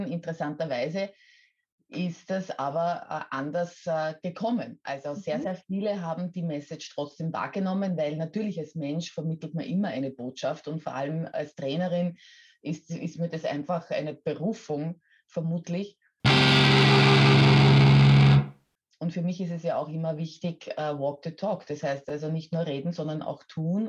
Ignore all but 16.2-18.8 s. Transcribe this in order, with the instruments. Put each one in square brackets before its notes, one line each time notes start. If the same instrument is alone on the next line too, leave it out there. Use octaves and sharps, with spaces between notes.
[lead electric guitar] C#2 G4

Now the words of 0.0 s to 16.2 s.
Interessanterweise ist das aber äh, anders äh, gekommen. Also sehr, mhm. sehr viele haben die Message trotzdem wahrgenommen, weil natürlich als Mensch vermittelt man immer eine Botschaft und vor allem als Trainerin ist, ist mir das einfach eine Berufung vermutlich.